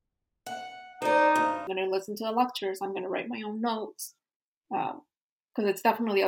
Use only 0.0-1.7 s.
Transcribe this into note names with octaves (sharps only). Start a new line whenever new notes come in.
F#5
D#4 C5 D5
G2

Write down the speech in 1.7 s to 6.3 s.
going to listen to the lectures. I'm going to write my own notes. Because um, it's definitely a